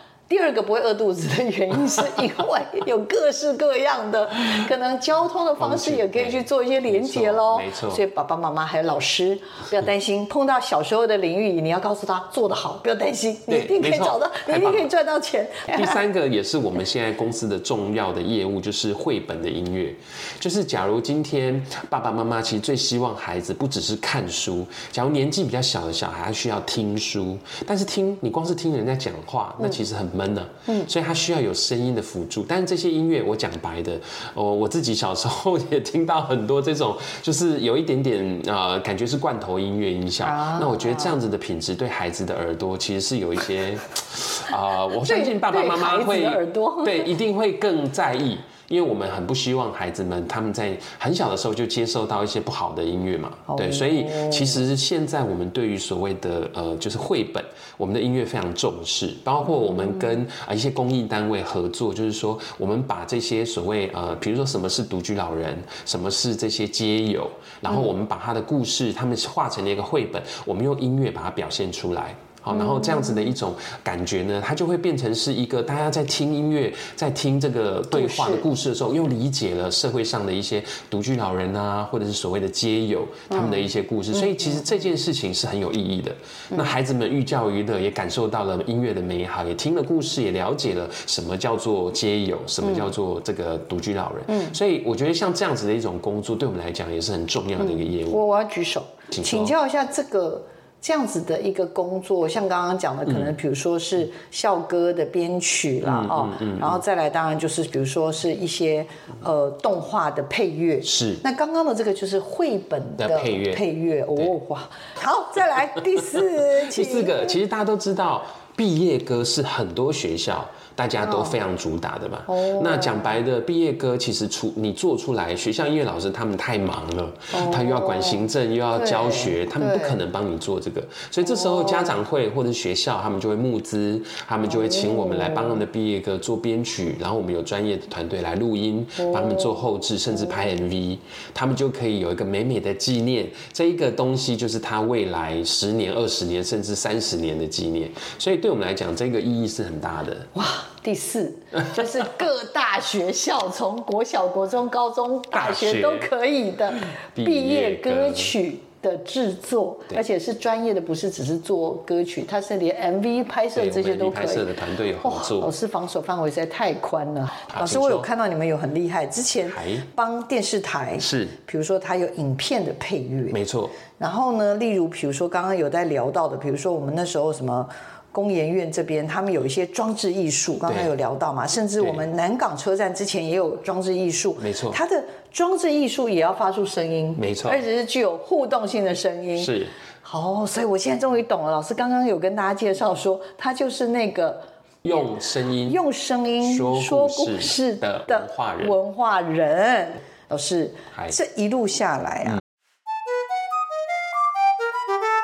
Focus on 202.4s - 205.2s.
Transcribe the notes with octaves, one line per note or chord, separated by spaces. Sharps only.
A5
B4
F#5
D#6
D#5
F5
D6
G5
A#4
B5
G4
A4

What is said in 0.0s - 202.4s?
第二个不会饿肚子的原因，是因为有各式各样的可能交通的方式，也可以去做一些连接喽。没错，所以爸爸妈妈还有老师不要担心，碰到小时候的林玉仪，你要告诉他做得好，不要担心，你一定可以找到，你一定可以赚到钱。第三个也是我们现在公司的重要的业务，就是绘本的音乐。就是假如今天爸爸妈妈其实最希望孩子不只是看书，假如年纪比较小的小孩，他需要听书，但是听你光是听人家讲话，那其实很闷。嗯，所以他需要有声音的辅助，但是这些音乐，我讲白的，哦，我自己小时候也听到很多这种，就是有一点点呃，感觉是罐头音乐音效。啊、那我觉得这样子的品质对孩子的耳朵其实是有一些，啊、 呃，我相信爸爸妈妈会耳朵对一定会更在意。因为我们很不希望孩子们他们在很小的时候就接受到一些不好的音乐嘛，对，所以其实现在我们对于所谓的呃就是绘本，我们的音乐非常重视，包括我们跟啊一些公益单位合作，就是说我们把这些所谓呃比如说什么是独居老人，什么是这些街友，然后我们把他的故事他们画成了一个绘本，我们用音乐把它表现出来。好，然后这样子的一种感觉呢，它就会变成是一个大家在听音乐、在听这个对话的故事的时候，又理解了社会上的一些独居老人啊，或者是所谓的街友他们的一些故事。所以其实这件事情是很有意义的。那孩子们寓教于乐，也感受到了音乐的美好，也听了故事，也了解了什么叫做街友，什么叫做这个独居老人。嗯，所以我觉得像这样子的一种工作，对我们来讲也是很重要的一个业务。我我要举手，请教一下这个。这样子的一个工作，像刚刚讲的，可能比如说是校歌的编曲啦，哦，然后再来当然就是比如说是一些呃动画的配乐。是。那刚刚的这个就是绘本的配乐，配乐哦哇。好，再来第四。第四个，其实大家都知道，毕业歌是很多学校大家都非常主打的嘛。哦。那讲白的，毕业歌其实出你做出来，学校音乐老师他们太忙了，哦、他又要管行政，又要教学，他们不可能帮你做这个。所以这时候家长会或者学校他们就会募资，他们就会请我们来帮他们的毕业歌做编曲，然后我们有专业的团队来录音，帮他们做后置，甚至拍 MV，他们就可以有一个美美的纪念。这一个东西就是他未来十年、二十年，甚至三十年的纪念。所以对我们来讲，这个意义是很大的。哇，第四就是各大学校，从国小、国中、高中、大学都可以的 毕业歌曲的制作，而且是专业的，不是只是做歌曲，它是连 MV 拍摄这些都可以。拍摄的团队有合作。老师防守范围实在太宽了。老师，我有看到你们有很厉害，之前帮电视台是，比如说他有影片的配乐，没错。然后呢，例如比如说刚刚有在聊到的，比如说我们那时候什么。工研院这边，他们有一些装置艺术，刚才有聊到嘛，甚至我们南港车站之前也有装置艺术，没错，它的装置艺术也要发出声音，没错，而且是具有互动性的声音，是。好，所以我现在终于懂了，老师刚刚有跟大家介绍说，它就是那个用声音用声音说故事的文化人，文化人。老师，这一路下来啊。